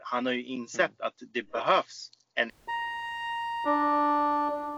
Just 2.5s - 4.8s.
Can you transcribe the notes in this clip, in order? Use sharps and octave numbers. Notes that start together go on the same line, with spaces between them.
A#5
D4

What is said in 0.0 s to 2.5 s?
Han har ju insett mm. att det behövs en